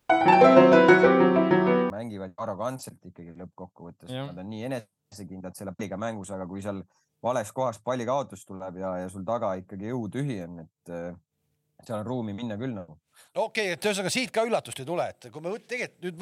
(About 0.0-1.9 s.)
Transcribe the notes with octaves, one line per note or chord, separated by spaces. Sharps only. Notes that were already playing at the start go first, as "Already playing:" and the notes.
E4 F#5
G5
F#3 A5
G5
C4 E5
F#3 C5
E4 B4
F#3 F#4
C4 G4
F#3
E4
F#3
B3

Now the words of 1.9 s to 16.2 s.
mängivad arrogantselt ikkagi lõppkokkuvõttes, nad on nii enesekindlad selle palliga mängus, aga kui seal vales kohas pallikaotus tuleb ja, ja sul taga ikkagi jõu tühi on, et äh, seal on ruumi minna küll nagu. no okei okay,, et ühesõnaga siit ka üllatust ei tule, et kui me tegelikult nüüd